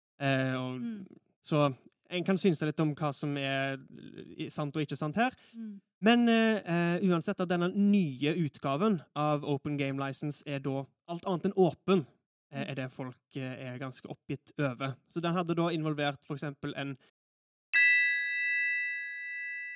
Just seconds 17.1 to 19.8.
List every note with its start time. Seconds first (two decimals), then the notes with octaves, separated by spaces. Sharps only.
17.74 G#6 B6 E7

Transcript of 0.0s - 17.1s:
Eh, og, Mm. Så en kan synse litt om hva som er sant og ikke sant her. Mm. Men eh, uansett at denne nye utgaven av Open Game License er da alt annet enn åpen, eh, er det folk eh, er ganske oppgitt over. Så den hadde da involvert eksempel en